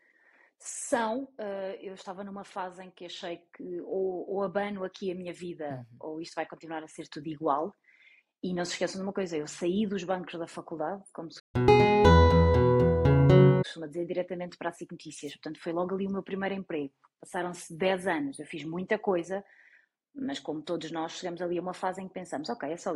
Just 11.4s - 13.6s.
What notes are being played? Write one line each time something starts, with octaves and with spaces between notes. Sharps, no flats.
B2
G#4
G#3
E2 B4
E2
B2
E2
C#3
F#3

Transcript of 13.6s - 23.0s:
costuma dizer, diretamente para a SIC Notícias. Portanto, foi logo ali o meu primeiro emprego. Passaram-se 10 anos, eu fiz muita coisa, mas como todos nós chegamos ali a uma fase em que pensamos, ok, é só